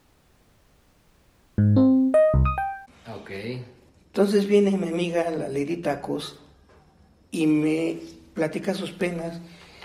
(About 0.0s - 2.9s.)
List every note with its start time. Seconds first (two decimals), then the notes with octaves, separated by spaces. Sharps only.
1.58 G#2
1.76 C4
2.14 D#5
2.34 C2
2.45 D#6
2.58 G5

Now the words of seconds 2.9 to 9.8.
Ok. Entonces viene mi amiga, la Lady Tacos, y me platica sus penas